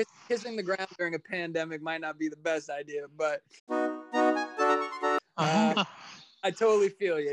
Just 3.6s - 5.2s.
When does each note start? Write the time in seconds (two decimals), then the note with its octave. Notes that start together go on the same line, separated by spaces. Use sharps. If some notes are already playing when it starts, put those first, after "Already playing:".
3.70 B3 D#4 F#4
4.13 B3 D#4 F#4 A#5
4.36 G#5
4.58 D4 F#4 A4 A5
4.69 A#5
4.81 C#6
4.92 C6
5.02 D4 F#4 A4 A#5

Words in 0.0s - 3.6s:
kissing the ground during a pandemic might not be the best idea, but